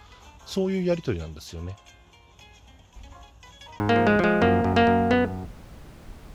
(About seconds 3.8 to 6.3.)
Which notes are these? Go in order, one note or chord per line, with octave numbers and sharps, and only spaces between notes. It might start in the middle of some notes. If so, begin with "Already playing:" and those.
Already playing: G#2
A#3
F3
G#3
F3 G#3
F#2 A#3
F#2
A#3
F#2
B3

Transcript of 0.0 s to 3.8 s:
そういうやり取りなんですよね。